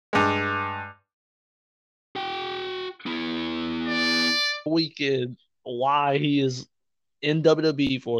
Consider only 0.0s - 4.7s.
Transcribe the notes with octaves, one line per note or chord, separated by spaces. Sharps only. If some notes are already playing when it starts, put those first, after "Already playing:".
G2 G#3
F#4 G5
B3 E4
D5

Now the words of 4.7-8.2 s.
weekend why he is in WWE for